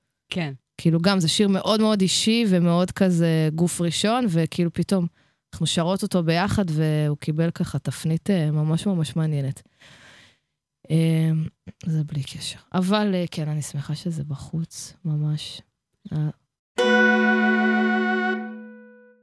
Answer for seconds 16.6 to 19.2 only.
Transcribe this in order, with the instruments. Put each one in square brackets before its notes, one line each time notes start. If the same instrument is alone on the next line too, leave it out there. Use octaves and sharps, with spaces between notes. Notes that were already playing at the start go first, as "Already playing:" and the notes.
[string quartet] A3 [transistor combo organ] F#4 [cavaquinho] B4